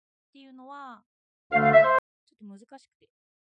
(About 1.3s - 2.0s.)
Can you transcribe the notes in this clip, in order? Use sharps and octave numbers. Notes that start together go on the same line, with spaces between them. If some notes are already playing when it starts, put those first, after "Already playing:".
D2 D3 A3 F5
F5
E5
C5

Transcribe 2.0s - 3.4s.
ちょっと難しくて。